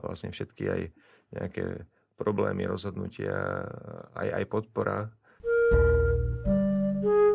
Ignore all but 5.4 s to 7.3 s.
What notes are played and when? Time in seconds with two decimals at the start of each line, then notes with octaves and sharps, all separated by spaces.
5.45 A#4
5.71 A#1 D#2
6.45 D3 G3 D5
7.03 G#4